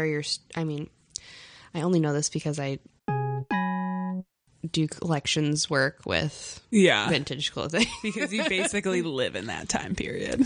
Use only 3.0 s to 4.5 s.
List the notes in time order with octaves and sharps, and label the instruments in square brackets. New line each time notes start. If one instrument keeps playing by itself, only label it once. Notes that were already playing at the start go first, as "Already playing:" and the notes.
[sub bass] C3 [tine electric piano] G#4 G#5
[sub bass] F#3 [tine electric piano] G#5 B5 A#6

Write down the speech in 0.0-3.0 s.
You're, I mean, I only know this because I